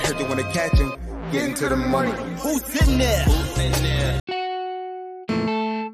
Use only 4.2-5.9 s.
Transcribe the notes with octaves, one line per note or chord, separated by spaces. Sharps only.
F#4 F#5
F2 A#2 E3 A3
A4